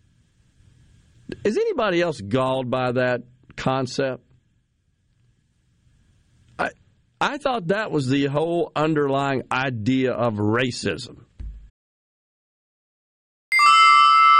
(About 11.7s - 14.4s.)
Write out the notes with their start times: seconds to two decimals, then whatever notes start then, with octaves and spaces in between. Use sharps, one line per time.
13.52 C7
13.59 D6
13.66 E6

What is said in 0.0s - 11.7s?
Is anybody else galled by that concept? I I thought that was the whole underlying idea of racism.